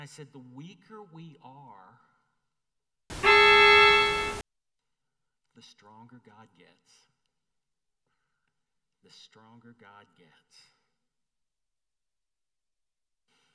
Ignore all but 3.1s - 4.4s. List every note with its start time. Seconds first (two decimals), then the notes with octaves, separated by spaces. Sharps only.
3.23 G#4 A5 C#6 E6